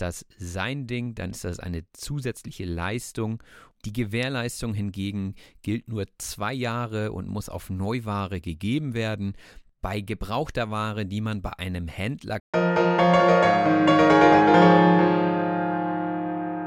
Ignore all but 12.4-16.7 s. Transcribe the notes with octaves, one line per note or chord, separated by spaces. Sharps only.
F3 A#4 D#5
F3 A#4 D#5
F3 C#5 F5
C#5 F5
F3
A#4 D#5
G#2 C#5 F5
D#3
D#3 C#5 F5
A#4 D#5
D#3 G#4 C#5
F4 A#4
G#2 D#4 G#4
F4 A#4
F3
G#4 C#5
F3
F3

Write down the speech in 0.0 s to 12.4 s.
das sein Ding, dann ist das eine zusätzliche Leistung. Die Gewährleistung hingegen gilt nur zwei Jahre und muss auf Neuware gegeben werden. Bei gebrauchter Ware, die man bei einem Händler